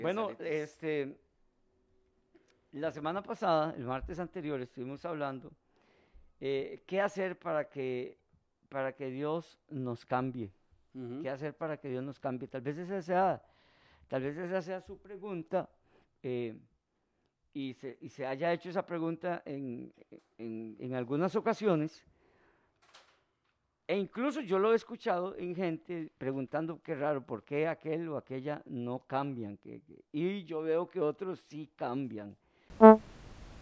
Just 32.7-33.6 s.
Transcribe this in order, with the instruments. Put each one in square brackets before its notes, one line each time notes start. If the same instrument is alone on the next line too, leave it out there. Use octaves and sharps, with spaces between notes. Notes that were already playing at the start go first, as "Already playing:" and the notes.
[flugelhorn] A3